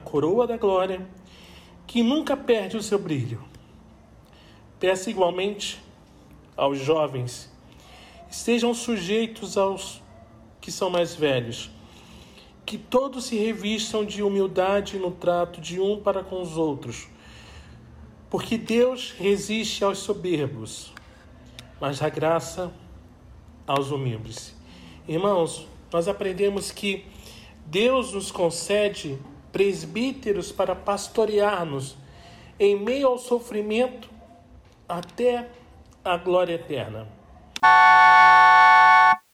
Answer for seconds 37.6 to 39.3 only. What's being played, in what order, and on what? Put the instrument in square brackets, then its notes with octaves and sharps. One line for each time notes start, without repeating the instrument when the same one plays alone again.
[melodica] F#5 A5 C#6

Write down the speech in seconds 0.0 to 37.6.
coroa da glória, que nunca perde o seu brilho. Peça igualmente aos jovens, estejam sujeitos aos que são mais velhos, que todos se revistam de humildade no trato de um para com os outros, porque Deus resiste aos soberbos, mas dá graça aos humildes. Irmãos, nós aprendemos que Deus nos concede presbíteros para pastorear-nos em meio ao sofrimento até a glória eterna.